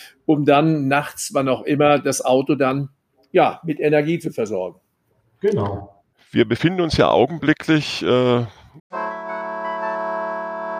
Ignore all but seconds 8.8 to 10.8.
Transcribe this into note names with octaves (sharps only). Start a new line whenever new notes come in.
F#3 A3 E4 C5
E5
F#5
B5
A5